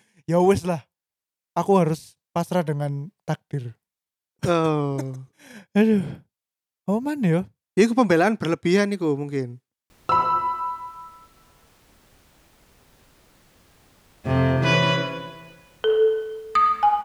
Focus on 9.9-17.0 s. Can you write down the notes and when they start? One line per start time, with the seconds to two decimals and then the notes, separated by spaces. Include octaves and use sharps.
10.09 B5 E6
14.25 F2 C3
14.61 E3 C#4 B4
15.84 A4
16.55 D#6
16.83 G#5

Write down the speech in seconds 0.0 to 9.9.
ya wis lah aku harus pasrah dengan takdir Oh. aduh apa mana ya Ya iku pembelaan berlebihan iku mungkin.